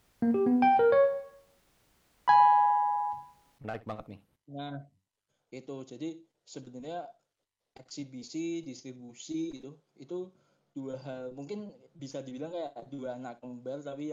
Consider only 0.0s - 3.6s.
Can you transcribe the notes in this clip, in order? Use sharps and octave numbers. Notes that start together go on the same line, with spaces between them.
A#3
G4
B3
G5
A#4
C#5
G#5 B5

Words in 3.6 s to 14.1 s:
Menarik banget nih. Nah itu. Jadi sebenarnya eksibisi distribusi itu itu dua hal. Mungkin bisa dibilang kayak dua anak kembar tapi